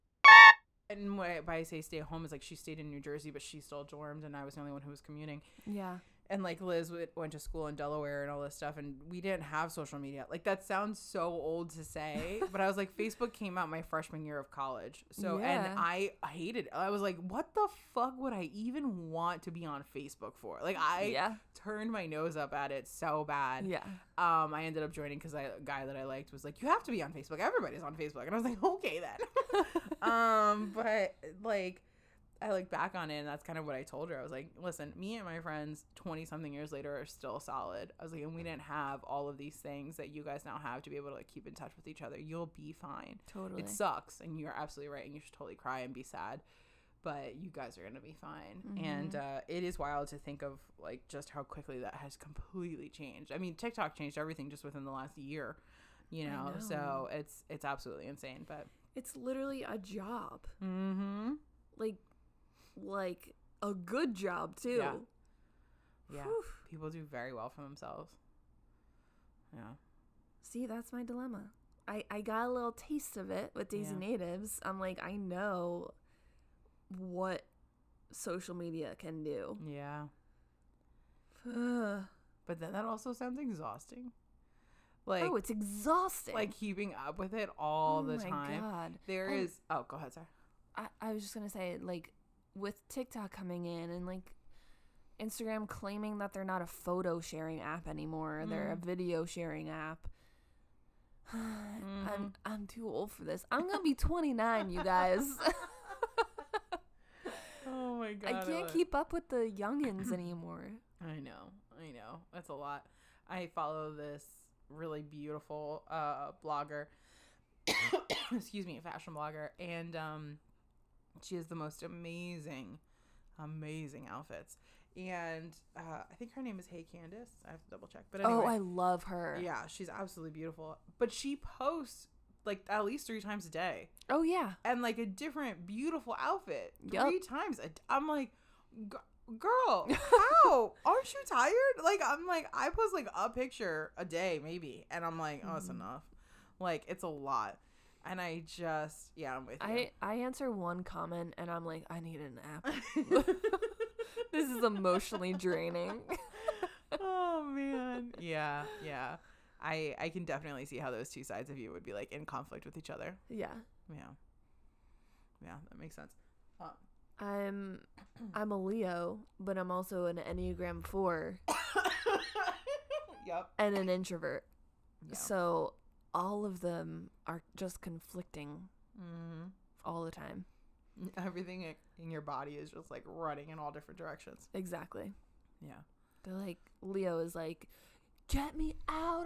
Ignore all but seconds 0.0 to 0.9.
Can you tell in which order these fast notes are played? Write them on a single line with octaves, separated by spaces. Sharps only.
C#6 A5 A#5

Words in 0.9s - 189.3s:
and what I, by i say stay home is like she stayed in new jersey but she still dormed and i was the only one who was commuting. Yeah. And like Liz went to school in Delaware and all this stuff, and we didn't have social media. Like that sounds so old to say, but I was like, Facebook came out my freshman year of college, so Yeah. and I hated. It. I was like, what the fuck would I even want to be on Facebook for? Like I Yeah. turned my nose up at it so bad. Yeah. Um, I ended up joining because a guy that I liked was like, "You have to be on Facebook. Everybody's on Facebook," and I was like, "Okay then." um, but like, I look back on it, and that's kind of what I told her. I was like, "Listen, me and my friends, twenty something years later, are still solid." I was like, "And we didn't have all of these things that you guys now have to be able to like keep in touch with each other. You'll be fine. Totally. It sucks, and you're absolutely right, and you should totally cry and be sad." But you guys are gonna be fine, and uh, it is wild to think of like just how quickly that has completely changed. I mean, TikTok changed everything just within the last year, you know. know. So it's it's absolutely insane. But It's literally a job. mm-hmm. Like like a good job too. Yeah. yeah, Whew. people do very well for themselves. Yeah, See, that's my dilemma. I, I got a little taste of it with Daisy Yeah. Natives. I'm like, I know what social media can do. yeah. But then that also sounds exhausting. Like oh, it's exhausting. like keeping up with it all oh the my time. God. There And is. Oh, go ahead, sorry. I, I was just gonna say, like, with TikTok coming in and like Instagram claiming that they're not a photo sharing app anymore, they're a video sharing app. I'm I'm too old for this. I'm gonna be 29, you guys. Oh my god. I can't keep up with the youngins anymore. I know. I know. That's a lot. I follow this really beautiful uh blogger. excuse me, a fashion blogger and um she has the most amazing amazing outfits. And uh I think her name is Hey Candace. I have to double check. But anyway. Oh, I love her. Yeah, she's absolutely beautiful. But she posts like at least 3 times a day Oh yeah. and like a different beautiful outfit three times. a d- I'm like, "G- girl, how aren't you tired? Like I'm like I post like a picture a day maybe, and I'm like, oh, it's Mm-hmm. enough. Like it's a lot, and I just yeah, I'm with you. I I answer one comment and I'm like, I need an app. this is emotionally draining. oh man, yeah, yeah. I I can definitely see how those two sides of you would be like in conflict with each other. yeah. Yeah, yeah, that makes sense. Uh, I'm I'm a Leo, but I'm also an Enneagram 4 yep. and an introvert. So all of them are just conflicting Mm-hmm. all the time. Everything in your body is just like running in all different directions. Exactly. Yeah. They're like Leo is like, get me out